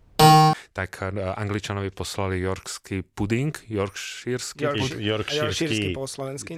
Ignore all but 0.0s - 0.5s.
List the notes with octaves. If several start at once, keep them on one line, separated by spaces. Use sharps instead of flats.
D#3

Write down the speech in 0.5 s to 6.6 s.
tak eh, Angličanovi poslali yorkský puding, yorkshireský York- Yorkshireský po slovensky.